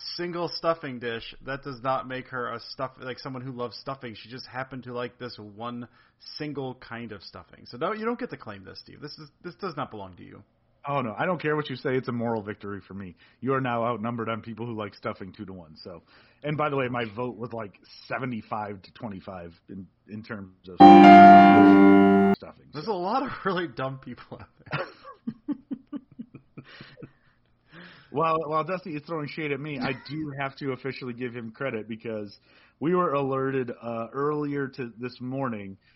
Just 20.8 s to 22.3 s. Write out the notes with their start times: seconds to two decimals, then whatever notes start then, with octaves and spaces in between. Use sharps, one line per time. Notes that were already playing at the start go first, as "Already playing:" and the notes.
Already playing: G2 F3 G5
21.04 F5
21.53 G2 G3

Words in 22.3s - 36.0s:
stuffing. There's So- a lot of really dumb people out there. While while Dusty is throwing shade at me, I do have to officially give him credit because we were alerted uh, earlier to this morning